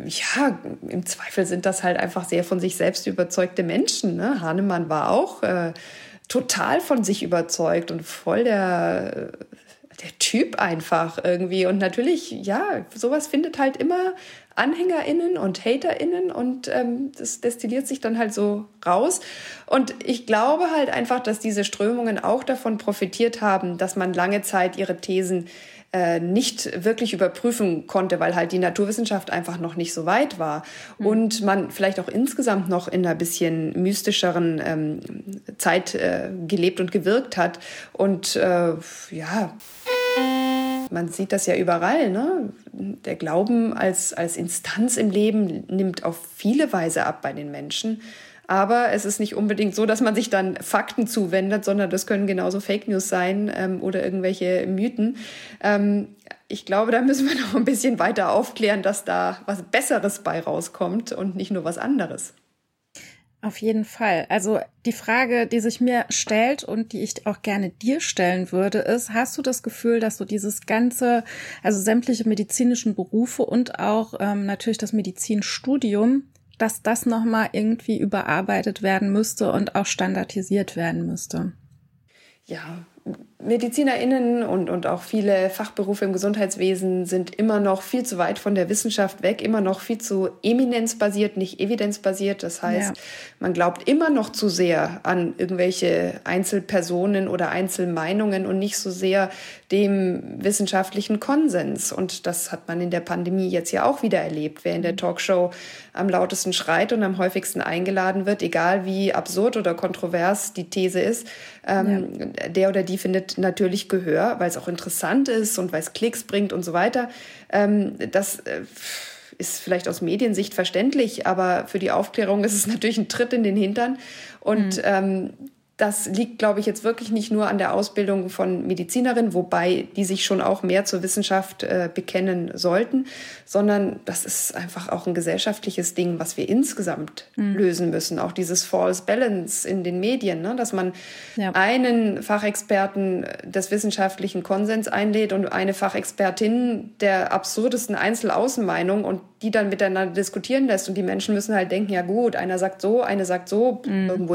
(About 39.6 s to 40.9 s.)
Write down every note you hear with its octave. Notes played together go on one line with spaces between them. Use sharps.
B4
C4